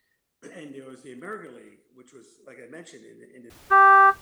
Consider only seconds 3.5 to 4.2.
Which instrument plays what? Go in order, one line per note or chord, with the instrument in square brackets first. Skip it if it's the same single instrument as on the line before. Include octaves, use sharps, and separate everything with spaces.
[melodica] G4